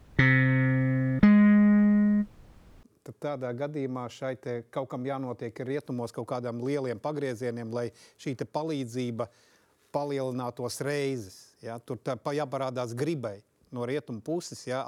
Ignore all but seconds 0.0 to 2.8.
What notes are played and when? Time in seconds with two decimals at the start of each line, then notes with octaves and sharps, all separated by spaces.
0.19 C3
1.23 G#3